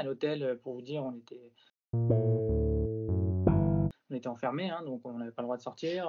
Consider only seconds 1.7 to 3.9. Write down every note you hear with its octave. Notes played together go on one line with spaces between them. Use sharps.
A#2
A2
D2
F#2
G1 E3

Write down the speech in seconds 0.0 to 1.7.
À l'hôtel, pour vous dire, on était,